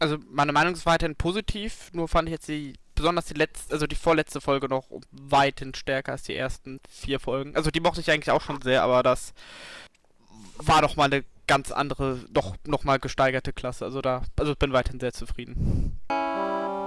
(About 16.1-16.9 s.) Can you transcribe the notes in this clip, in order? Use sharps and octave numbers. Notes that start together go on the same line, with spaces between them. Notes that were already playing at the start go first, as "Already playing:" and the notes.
Already playing: C#4 E4
G3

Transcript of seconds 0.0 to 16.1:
Also meine Meinung ist weiterhin positiv, nur fand ich jetzt die, besonders die letzte, also die vorletzte Folge noch weiterhin stärker als die ersten vier Folgen. Also die mochte ich eigentlich auch schon sehr, aber das war doch mal eine ganz andere, doch nochmal gesteigerte Klasse. Also da, also bin weiterhin sehr zufrieden.